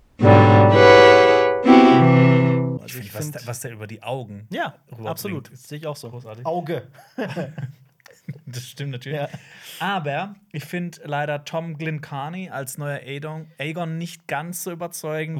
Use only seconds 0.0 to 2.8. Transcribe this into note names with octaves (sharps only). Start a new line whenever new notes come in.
G#2 B2 D3 F#3 G3
E4 G4 G#4 B4 C#5 F#5
B3 C4 E4 F#4 G4
C3 E3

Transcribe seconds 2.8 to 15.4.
Also ich was, finde, der, was der über die Augen. ja, absolut, das sehe ich auch so. Großartig. Auge. Das stimmt natürlich. Ja. Aber ich finde leider Tom Glyn Carney als neuer Aegon, Aegon nicht ganz so überzeugend,